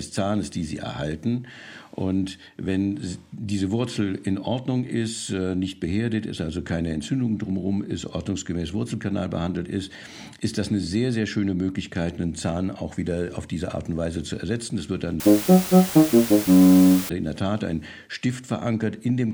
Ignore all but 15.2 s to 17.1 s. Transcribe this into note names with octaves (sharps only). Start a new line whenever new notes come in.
G#2
F#3
F#3
D#3
A#2
G#2
F#2